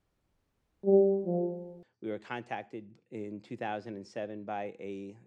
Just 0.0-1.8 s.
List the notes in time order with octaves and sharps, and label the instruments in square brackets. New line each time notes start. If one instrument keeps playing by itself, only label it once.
[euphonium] G3
F3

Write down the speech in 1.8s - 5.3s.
We were contacted in 2007 by a